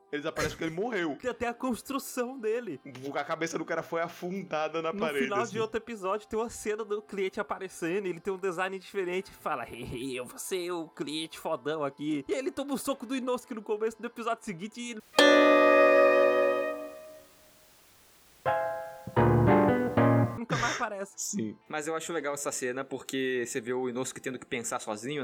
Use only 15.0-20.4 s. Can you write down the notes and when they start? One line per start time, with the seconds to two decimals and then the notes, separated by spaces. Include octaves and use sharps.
15.19 B2 D4 C#5 D#5
18.46 C5 E5 F5 G#5
19.16 D2 A#2 G#4 B4 A#5
19.47 G3 D4 F4 F#4 G#4 A4
19.68 B3
19.97 A#2 C#4 F4 D5 D#5